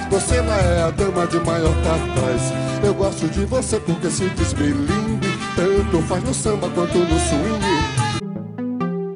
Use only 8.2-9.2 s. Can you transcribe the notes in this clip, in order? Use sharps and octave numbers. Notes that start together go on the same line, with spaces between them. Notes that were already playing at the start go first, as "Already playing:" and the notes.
Already playing: E3 G3 G#4
A2
B3
F3 G4